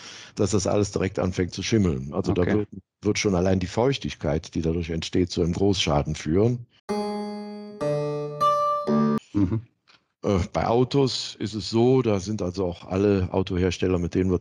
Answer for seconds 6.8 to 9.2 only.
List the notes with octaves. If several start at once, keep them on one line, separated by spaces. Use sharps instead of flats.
G#3
D3
D5
D2